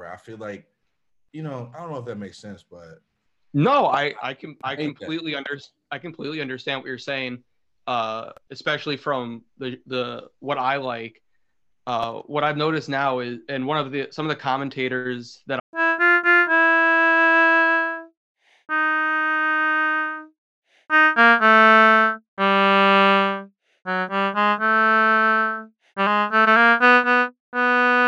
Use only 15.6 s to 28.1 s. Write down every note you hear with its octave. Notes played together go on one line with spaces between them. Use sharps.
E4
F4
F4
E4
D#4
D#4
A#3
A3
G3
F#3
G3
G#3
A3
G3
G#3
A3
A3
A#3
B3
B3
B3